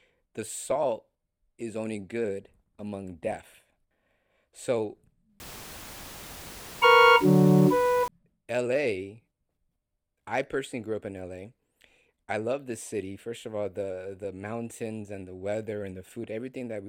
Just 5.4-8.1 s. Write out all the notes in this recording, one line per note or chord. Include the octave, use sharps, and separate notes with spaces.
A#4 B4 C#6 F6
D3 F#3
B4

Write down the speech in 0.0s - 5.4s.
The salt is only good among deaf. So,